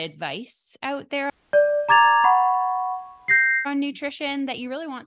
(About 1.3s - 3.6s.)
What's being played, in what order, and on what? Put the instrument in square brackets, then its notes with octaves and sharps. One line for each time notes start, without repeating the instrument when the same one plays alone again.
[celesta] D5
A#5 D6 G#6 A6 F7
F#5 B5 C#6
G6 A#6 C7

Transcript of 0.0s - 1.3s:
advice out there